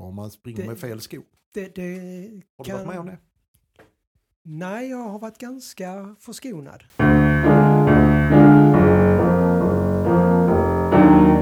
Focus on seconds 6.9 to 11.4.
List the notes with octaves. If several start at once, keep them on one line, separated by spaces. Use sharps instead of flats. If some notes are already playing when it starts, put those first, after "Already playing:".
D2
D3 G#3 D4 F4
D2
D3 G#3 D4 F4
F#1
F2 F3 A#3
F#1
F2 F3 A#3
F1
D#2 D#3 F#3 D4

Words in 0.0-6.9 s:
om man springer Det- med fel skor? Det, det Har du varit med om det? Nej, jag har varit ganska förskonad.